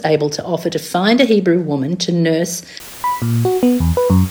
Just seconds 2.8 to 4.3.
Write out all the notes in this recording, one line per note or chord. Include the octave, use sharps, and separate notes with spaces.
B5
A#2
F#4
B3
E2
B4
F#2